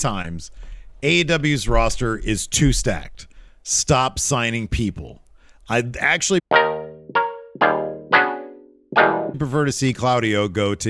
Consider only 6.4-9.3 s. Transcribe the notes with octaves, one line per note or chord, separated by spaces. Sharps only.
D#2 D#3 A#4
A#4 C#5
D#2 G3 F4 G#4
B3 C#4 D4 F#4 G#4 B4
E2 B2 G3 G#3 A#3 G#5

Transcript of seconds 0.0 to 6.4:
times, AEW's roster is too stacked. Stop signing people. I'd actually